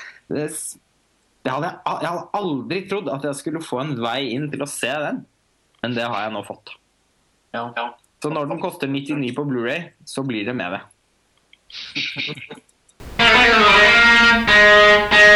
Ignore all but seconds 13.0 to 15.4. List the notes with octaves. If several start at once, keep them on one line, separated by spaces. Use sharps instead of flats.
A#3
A3
B3
A#3
A3
G#3
G3
G#3
A#3
G#3
G#3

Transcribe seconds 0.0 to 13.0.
det, det hadde jeg, jeg hadde aldri trodd at jeg skulle få en vei inn til å se den. Men det har jeg nå fått. Ja. Så når den koster 99 på Blu-ray, så blir det med det.